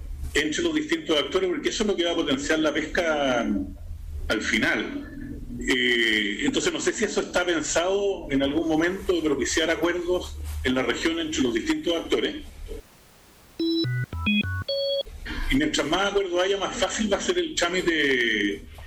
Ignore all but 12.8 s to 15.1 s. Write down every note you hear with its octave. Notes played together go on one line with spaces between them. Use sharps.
E4
B2
E2
G#3
F#2
C#5